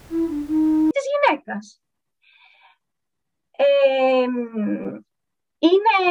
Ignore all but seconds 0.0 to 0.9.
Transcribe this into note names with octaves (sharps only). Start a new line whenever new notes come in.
E4
D4
D#4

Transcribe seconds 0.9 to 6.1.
της γυναίκας. είναι